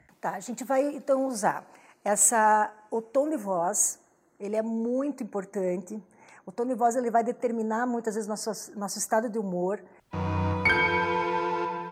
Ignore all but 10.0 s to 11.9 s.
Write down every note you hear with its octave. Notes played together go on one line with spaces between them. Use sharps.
F#2 D#3 B4
F3 A4 G6 C#7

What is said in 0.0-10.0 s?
Tá, a gente vai então usar essa o tom de voz, ele é muito importante. O tom de voz ele vai determinar muitas vezes nosso, nosso estado de humor,